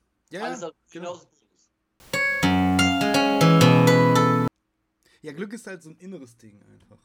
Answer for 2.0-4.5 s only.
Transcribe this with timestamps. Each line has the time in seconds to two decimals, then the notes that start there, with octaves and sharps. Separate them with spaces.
2.13 C#5
2.43 F#2
2.79 F5
3.01 G#3
3.14 C#4
3.41 E3
3.61 B2
3.87 B4
4.15 A4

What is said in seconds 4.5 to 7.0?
Ja, Glück ist halt so ein inneres Ding einfach.